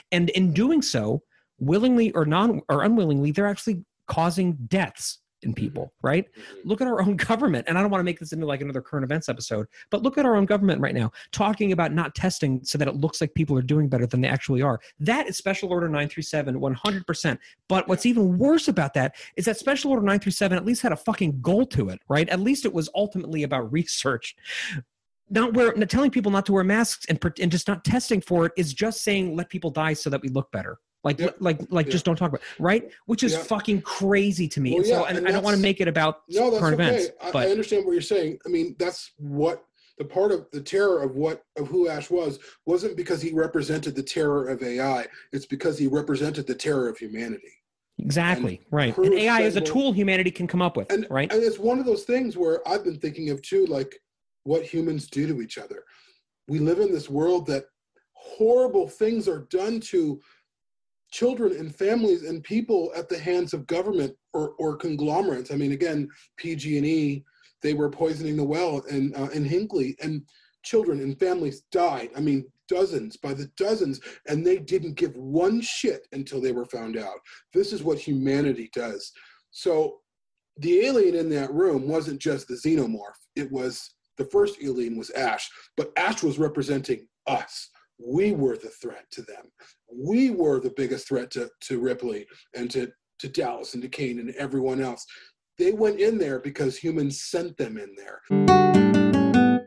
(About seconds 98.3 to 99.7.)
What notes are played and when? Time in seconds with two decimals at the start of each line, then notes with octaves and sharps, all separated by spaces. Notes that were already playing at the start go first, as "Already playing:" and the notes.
Already playing: D3 G3
98.48 F#4
98.74 A2 G3 D4
98.94 D4
99.13 C#4
99.34 B3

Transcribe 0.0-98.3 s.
And in doing so, willingly or non or unwillingly, they're actually causing deaths in mm-hmm. people, right? Mm-hmm. Look at our own government, and I don't want to make this into like another current events episode, but look at our own government right now, talking about not testing so that it looks like people are doing better than they actually are. That is Special Order 937, 100%. But what's even worse about that is that Special Order 937 at least had a fucking goal to it, right? At least it was ultimately about research. Not wear, not telling people not to wear masks and, and just not testing for it is just saying let people die so that we look better. Like, Yep. like, like, just don't talk about, it, right? Which is Yeah. fucking crazy to me. Well, and so, yeah, and and I don't want to make it about No, that's current okay. events, I, but I understand what you're saying. I mean, that's what the part of the terror of what of who Ash was wasn't because he represented the terror of AI. It's because he represented the terror of humanity. exactly right. And AI is a tool humanity can come up with, And right? and it's one of those things where I've been thinking of too, like what humans do to each other. We live in this world that horrible things are done to children and families and people at the hands of government or, or conglomerates. I mean, again, PG&E, they were poisoning the well in, uh, in Hinkley, and children and families died. I mean, dozens by the dozens, and they didn't give one shit until they were found out. This is what humanity does. So the alien in that room wasn't just the xenomorph. It was the first alien was Ash, but Ash was representing us. We were the threat to them. We were the biggest threat to, to Ripley and to, to Dallas and to Kane and everyone else. They went in there because humans sent them in there.